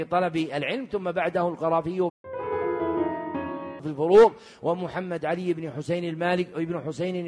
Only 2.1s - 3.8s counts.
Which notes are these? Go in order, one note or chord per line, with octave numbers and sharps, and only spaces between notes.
C5
B4
G#4
A4
G#4
F4
E4
D#4
C#4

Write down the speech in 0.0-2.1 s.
طلب العلم ثم بعده القرافي